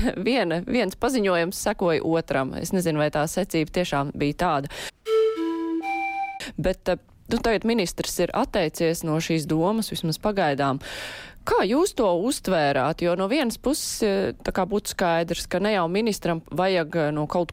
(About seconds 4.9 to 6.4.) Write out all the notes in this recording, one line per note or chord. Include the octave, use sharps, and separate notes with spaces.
A4
E4
G5